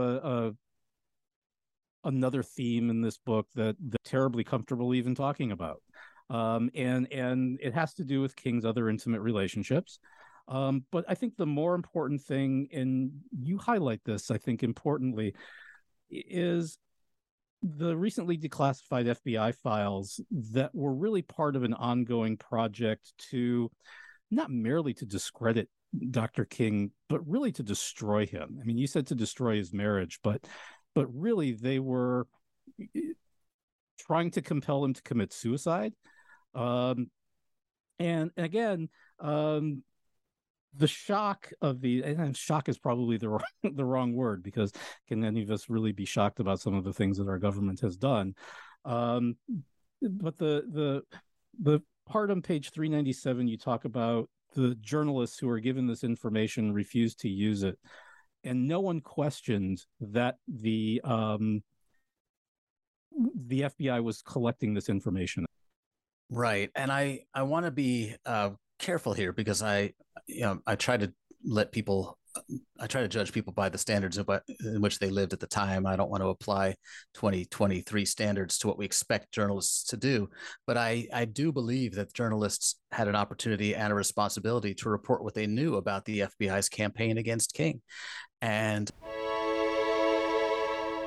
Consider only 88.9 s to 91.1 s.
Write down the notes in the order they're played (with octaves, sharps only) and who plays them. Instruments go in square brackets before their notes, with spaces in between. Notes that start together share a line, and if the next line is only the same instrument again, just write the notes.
[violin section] E4 A4 C#5